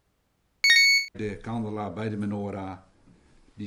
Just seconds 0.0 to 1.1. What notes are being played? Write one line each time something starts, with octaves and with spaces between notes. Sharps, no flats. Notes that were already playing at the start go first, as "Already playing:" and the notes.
C#7
A#6
C#7